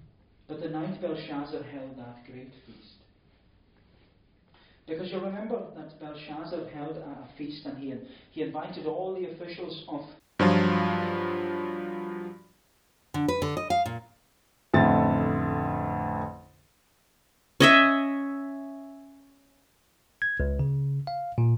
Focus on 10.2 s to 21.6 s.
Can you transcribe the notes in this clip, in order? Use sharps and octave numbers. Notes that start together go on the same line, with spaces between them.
G2 F3 F#3 F4
D3
B4
D3
D#5
F5
A#2
A1 F2 D3 A3 A6
C#4 D#5 E5
G#6
C#2
C#3
F5
A#2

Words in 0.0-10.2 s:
But the night Belshazzar held that great feast. Because you remember that Belshazzar held a feast and he, he invited all the officials of